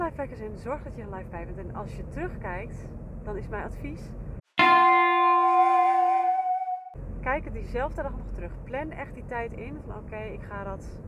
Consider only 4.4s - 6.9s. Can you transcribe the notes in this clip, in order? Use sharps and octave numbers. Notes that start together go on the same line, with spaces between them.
F4 F#5